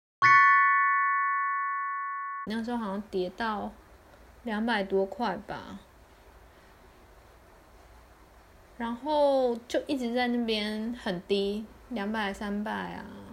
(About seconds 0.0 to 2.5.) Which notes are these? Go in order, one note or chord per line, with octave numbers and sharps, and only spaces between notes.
C#6 F#6 A6 B6 C#7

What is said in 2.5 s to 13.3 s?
那时候好像跌到两百多块吧，然后就一直在那边很低，两百、三百啊，